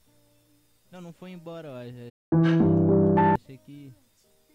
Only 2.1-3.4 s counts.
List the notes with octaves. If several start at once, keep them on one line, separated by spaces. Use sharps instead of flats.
E3
G2
G3
A5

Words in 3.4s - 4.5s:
Achei que.